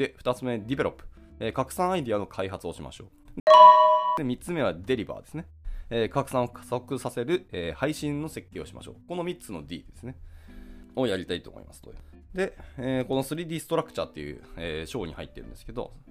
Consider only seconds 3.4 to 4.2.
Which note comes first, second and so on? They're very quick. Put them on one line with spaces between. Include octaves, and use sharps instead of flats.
D#5 C#6 B5